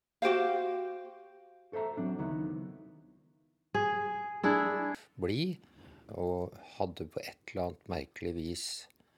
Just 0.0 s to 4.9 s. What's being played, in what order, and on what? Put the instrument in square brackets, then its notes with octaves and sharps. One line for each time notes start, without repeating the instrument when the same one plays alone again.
[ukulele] F#4 G4 C5 F5
[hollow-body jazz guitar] F#4 A4 C5 E5 A#5
F#3 C4 D4
C#2 D#3 F#3 B3 E4 A#5
[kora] G#4
D4 E4 G#4